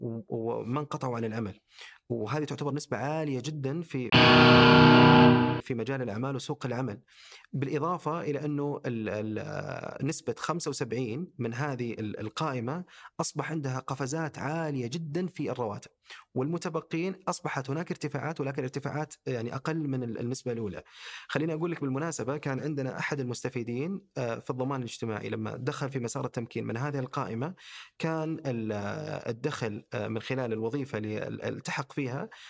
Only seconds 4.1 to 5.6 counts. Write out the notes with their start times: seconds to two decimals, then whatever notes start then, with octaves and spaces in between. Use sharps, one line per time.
4.14 B2 D#3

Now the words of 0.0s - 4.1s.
وما انقطعوا عن العمل وهذه تعتبر نسبة عالية جدا في